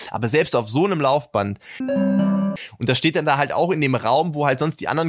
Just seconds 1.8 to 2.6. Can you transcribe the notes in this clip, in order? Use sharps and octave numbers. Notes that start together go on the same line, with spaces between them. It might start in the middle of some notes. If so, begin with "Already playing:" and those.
Already playing: C4
C#5
G3
E3 D5